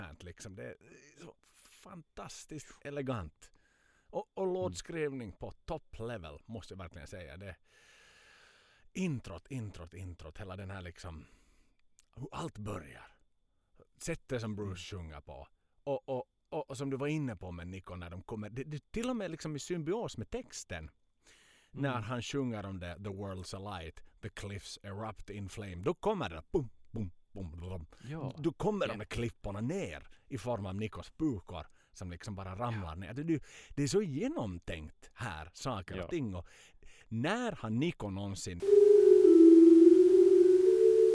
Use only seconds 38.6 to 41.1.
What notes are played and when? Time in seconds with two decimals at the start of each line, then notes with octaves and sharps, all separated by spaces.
38.62 G4
38.67 G#4
38.81 G4
38.95 F#4
39.10 F4
39.24 E4
39.38 F4
39.52 F4
39.67 F4
39.80 F#4
39.94 F4
40.09 G4
40.23 G4
40.37 F#4
40.51 G4
40.65 A4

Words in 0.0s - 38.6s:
här liksom. Det är så fantastiskt elegant. Och, och låtskrivning på top level måste jag verkligen säga. Det introt, introt, introt, hela den här liksom hur allt börjar. Sättet som Bruce sjunger på. Och, och, och, och som du var inne på med Nico när de kommer, det, det till och med liksom i symbios med texten. När han sjunger om det, the world's alight, the cliffs erupt in flame. Då kommer det bum, bum, bum, bum. Ja. Då kommer de Ja. där klipporna ner i form av Nikos pukor som liksom bara ramlar ner. Det, det, är så genomtänkt här, saker Ja. och ting. Och när har Niko någonsin